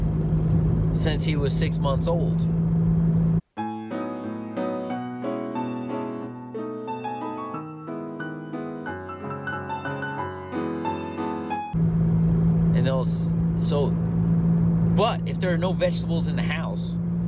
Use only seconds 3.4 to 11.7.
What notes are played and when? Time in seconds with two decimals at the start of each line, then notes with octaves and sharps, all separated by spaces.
3.57 A2 G#5
3.91 F#3 B3 D#4
4.23 A2
4.57 F#3 B3 D#4
4.90 B2 F#5
5.22 G#3 C#4 E4
5.55 B2 A5
5.89 G#3 C#4 E4
6.22 B2
6.54 A3 D#4
6.87 B2 A5
7.04 G#5
7.21 A3 D#4 B5
7.38 C#6
7.54 D#3 E6
7.87 G#3 B3 E4
8.20 D#3 F#6
8.53 G#3 B3 E4
8.86 F#2 F#6
9.09 E6
9.20 C#3 G#3
9.30 E6
9.47 F#6
9.52 F#2 E6
9.69 A5
9.85 C#3 G#3 F#6
10.02 F#6
10.18 F#2 B5
10.52 E3 G#3 B3
10.84 F#2 A5
11.17 E3 G#3 B3
11.50 G#5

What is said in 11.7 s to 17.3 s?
And those, so, but if there are no vegetables in the house,